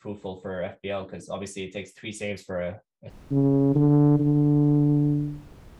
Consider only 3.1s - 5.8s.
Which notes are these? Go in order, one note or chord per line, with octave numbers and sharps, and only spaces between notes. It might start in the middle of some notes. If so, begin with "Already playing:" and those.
C#3
D3
D3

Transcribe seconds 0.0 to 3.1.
fruitful for FPL because obviously it takes three saves for a, a